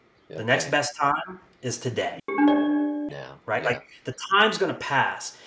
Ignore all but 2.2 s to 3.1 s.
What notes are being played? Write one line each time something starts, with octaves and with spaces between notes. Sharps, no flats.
G4
D4
D5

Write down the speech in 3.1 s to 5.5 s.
Now, right? Like the time's going to pass.